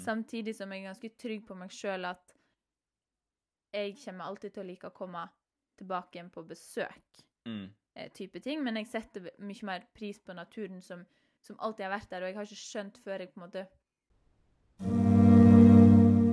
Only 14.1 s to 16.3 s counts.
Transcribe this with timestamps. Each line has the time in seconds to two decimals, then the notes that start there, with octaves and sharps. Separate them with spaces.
14.84 G2 A#3